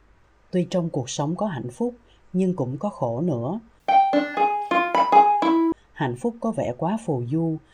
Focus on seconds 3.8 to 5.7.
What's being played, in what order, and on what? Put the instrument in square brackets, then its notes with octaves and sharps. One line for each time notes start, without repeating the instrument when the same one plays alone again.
[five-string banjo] G5
D4
G#4
F4
B5
G#4
E4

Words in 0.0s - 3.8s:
Tuy trong cuộc sống có hạnh phúc, nhưng cũng có khổ nữa.